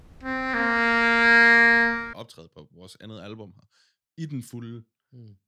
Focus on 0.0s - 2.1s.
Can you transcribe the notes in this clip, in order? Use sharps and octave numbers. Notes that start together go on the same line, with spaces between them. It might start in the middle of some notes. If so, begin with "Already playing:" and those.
C4
A#3